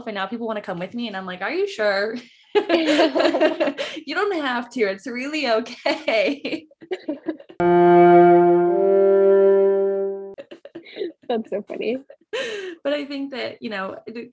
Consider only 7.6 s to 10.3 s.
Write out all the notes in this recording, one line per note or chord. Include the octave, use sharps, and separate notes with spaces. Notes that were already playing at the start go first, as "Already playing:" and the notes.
Already playing: F3
G3